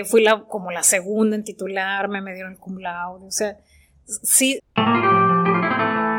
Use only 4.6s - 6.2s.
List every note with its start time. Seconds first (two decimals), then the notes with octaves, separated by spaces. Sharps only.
4.78 A2 A3
4.86 A#3
4.95 A2 F4
5.03 G4
5.11 F3
5.29 F3
5.45 A2 G4
5.54 F4
5.62 A2 E4
5.71 C4
5.79 E3 A3
5.95 E3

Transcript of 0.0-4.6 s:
fui la, como la segunda en titularme, me dieron el cum laude, o sea, sí,